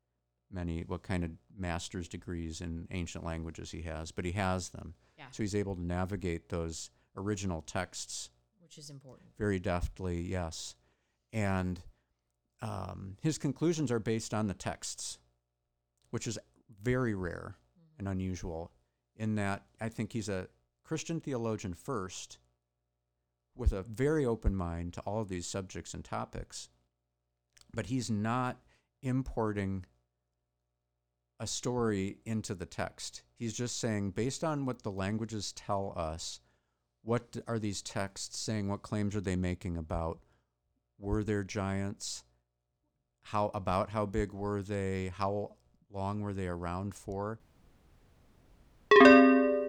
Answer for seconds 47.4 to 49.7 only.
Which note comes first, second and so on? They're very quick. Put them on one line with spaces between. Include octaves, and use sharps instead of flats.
G#4 G4 C4 D5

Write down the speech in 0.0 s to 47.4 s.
many what kind of master's degrees in ancient languages he has, but he has them. Yeah. So he's able to navigate those original texts Which is important. very deftly, yes. And um, his conclusions are based on the texts, which is very rare and unusual. In that, I think he's a Christian theologian first, with a very open mind to all of these subjects and topics, but he's not importing a story into the text. He's just saying, based on what the languages tell us, what are these texts saying? What claims are they making about were there giants? How about how big were they? How long were they around for?